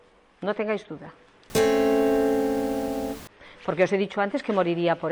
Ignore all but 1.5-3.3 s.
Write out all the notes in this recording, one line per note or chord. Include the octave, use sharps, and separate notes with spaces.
A3 C4 C#4